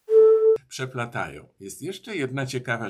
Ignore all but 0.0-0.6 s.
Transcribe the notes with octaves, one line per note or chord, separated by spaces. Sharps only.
A4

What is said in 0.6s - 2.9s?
przeplatają. Jest jeszcze jedna ciekawa